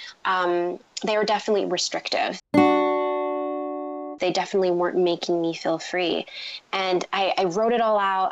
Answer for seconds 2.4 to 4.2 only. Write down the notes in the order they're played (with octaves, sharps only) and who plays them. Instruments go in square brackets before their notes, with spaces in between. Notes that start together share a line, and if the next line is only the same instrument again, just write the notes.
[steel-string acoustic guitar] D4 F#4